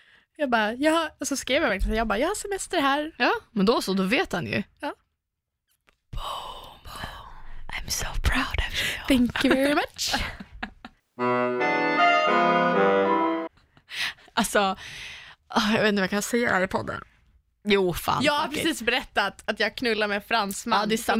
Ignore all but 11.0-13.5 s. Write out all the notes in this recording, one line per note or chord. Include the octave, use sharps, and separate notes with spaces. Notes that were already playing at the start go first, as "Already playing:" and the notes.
B2
E3 F#3 B3 D4 G#4 A5
D#5 F5
F3 G#3 B3
G2
E4 B5 C6